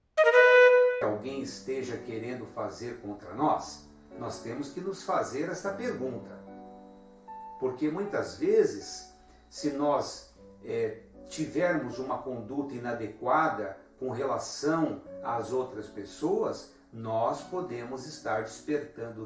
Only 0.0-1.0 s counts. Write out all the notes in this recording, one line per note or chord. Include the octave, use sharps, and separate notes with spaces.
D#5
A#4
B4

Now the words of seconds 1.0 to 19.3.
alguém esteja querendo fazer contra nós? Nós temos que nos fazer essa pergunta. Porque muitas vezes, se nós é, tivermos uma conduta inadequada com relação às outras pessoas, nós podemos estar despertando